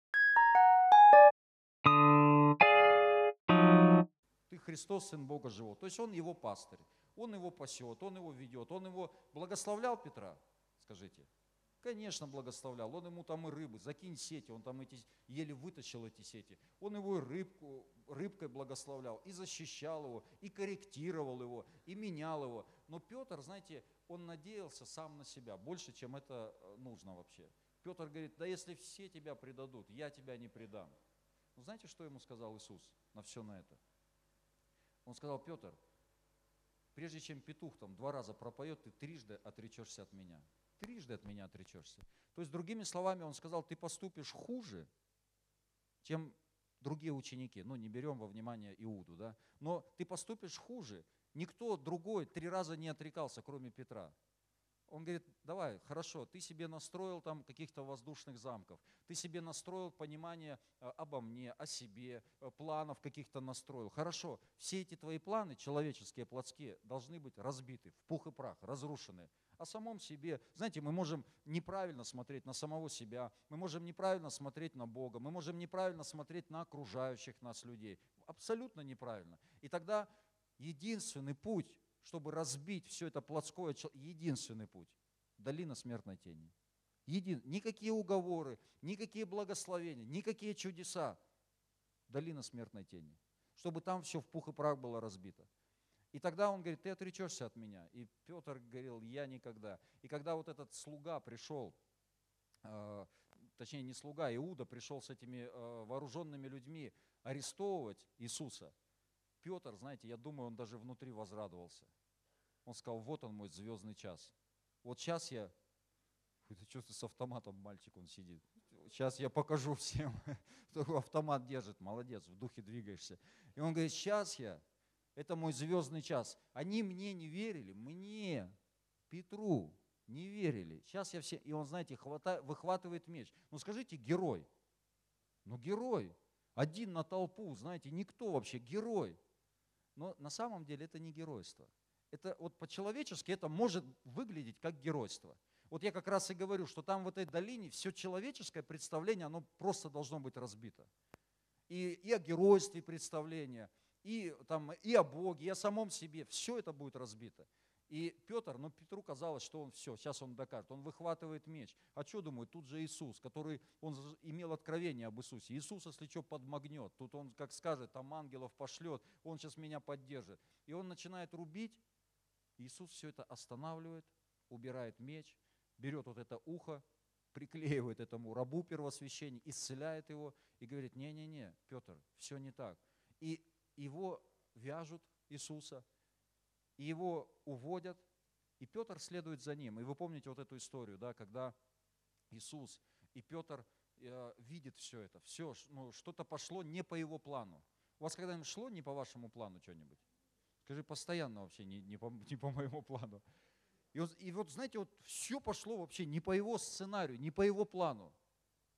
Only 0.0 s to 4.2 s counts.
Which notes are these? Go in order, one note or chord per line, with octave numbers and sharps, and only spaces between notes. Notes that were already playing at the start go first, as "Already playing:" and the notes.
G#6
A#5
F#5
G#5
D5
D3 D#6
G#4 D5 F5 G#5
F3 F#3 D#4